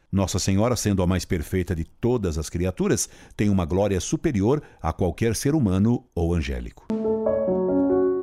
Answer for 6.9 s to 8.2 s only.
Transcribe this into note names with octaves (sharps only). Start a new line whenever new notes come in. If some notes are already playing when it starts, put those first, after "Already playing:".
Already playing: A3
A4
C#5
F#3
C#4
F#4